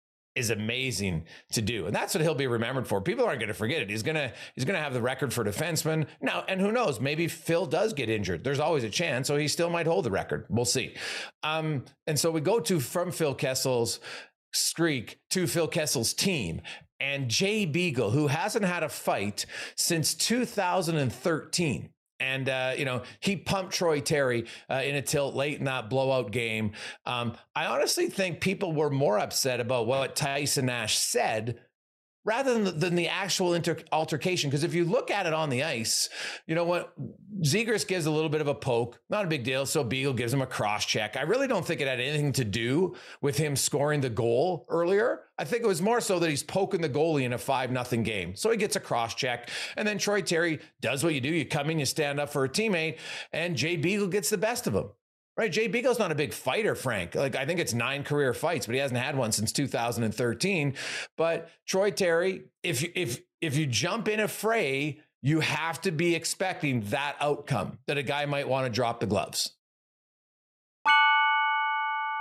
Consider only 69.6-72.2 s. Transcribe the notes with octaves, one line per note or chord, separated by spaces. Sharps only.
A5 D6 F#6 C#7 F#7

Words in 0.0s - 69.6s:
is amazing to do. And that's what he'll be remembered for. People aren't going to forget it. He's going to he's going to have the record for defensemen. Now, and who knows, maybe Phil does get injured. There's always a chance, so he still might hold the record. We'll see. Um, and so we go to from Phil Kessel's streak to Phil Kessel's team. And Jay Beagle, who hasn't had a fight since 2013. And, uh, you know, he pumped Troy Terry uh, in a tilt late in that blowout game. Um, I honestly think people were more upset about what Tyson Nash said rather than the, than the actual inter- altercation. Because if you look at it on the ice, you know what? Zegras gives a little bit of a poke, not a big deal. So Beagle gives him a cross check. I really don't think it had anything to do with him scoring the goal earlier. I think it was more so that he's poking the goalie in a five nothing game. So he gets a cross check. And then Troy Terry does what you do. You come in, you stand up for a teammate, and Jay Beagle gets the best of him. Right. Jay Beagle's not a big fighter, Frank. Like, I think it's nine career fights, but he hasn't had one since 2013. But Troy Terry, if you, if, if you jump in a fray, you have to be expecting that outcome that a guy might want to drop the gloves.